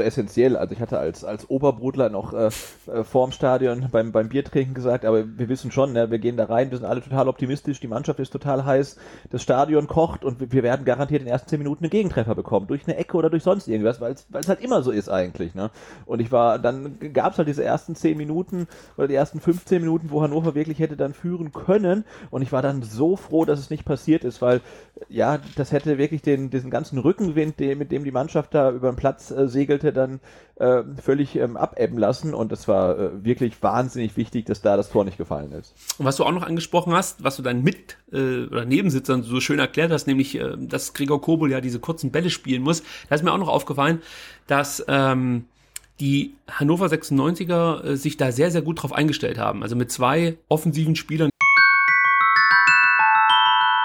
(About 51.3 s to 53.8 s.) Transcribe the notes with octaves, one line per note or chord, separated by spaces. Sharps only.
C#6 C#7
F#6 G6
F#6
F#6 B6
C#6
E6
F#6 A6
B5 G6
F#6 E7
F#6
A5
E6
B5 G7
B5
F#6